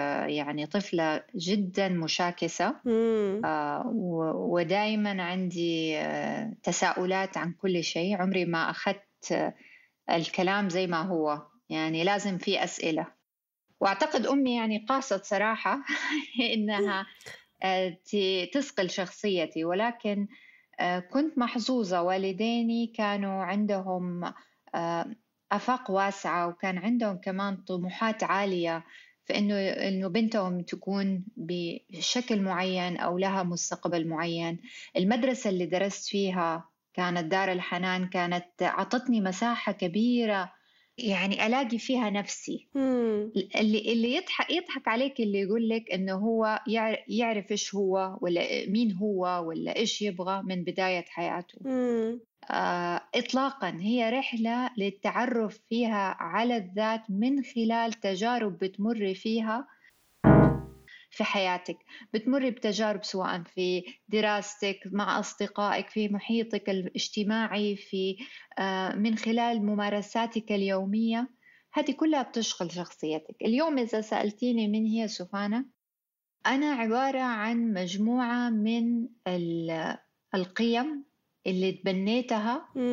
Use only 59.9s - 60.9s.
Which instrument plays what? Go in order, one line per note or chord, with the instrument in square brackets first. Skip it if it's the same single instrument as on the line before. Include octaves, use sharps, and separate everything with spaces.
[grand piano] C2 C3 D#3 G#3 B3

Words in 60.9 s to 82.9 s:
في حياتك. بتمر بتجارب سواء في دراستك مع أصدقائك في محيطك الاجتماعي في آه من خلال ممارساتك اليومية. هذه كلها بتشغل شخصيتك. اليوم إذا سألتيني من هي سفانة أنا عبارة عن مجموعة من القيم اللي تبنيتها